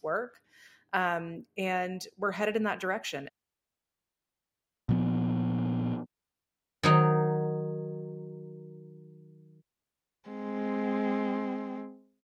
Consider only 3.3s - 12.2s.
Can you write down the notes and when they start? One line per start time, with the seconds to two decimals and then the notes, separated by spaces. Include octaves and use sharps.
4.89 A#2 F3 B3
6.83 D#3 F#3 D#4
10.29 G#3 C4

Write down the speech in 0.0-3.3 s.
work. Um, and we're headed in that direction.